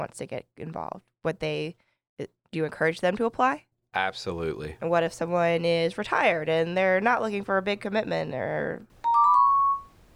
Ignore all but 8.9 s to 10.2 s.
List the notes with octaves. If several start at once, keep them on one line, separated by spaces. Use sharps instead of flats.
A#5
D6
B5
C#6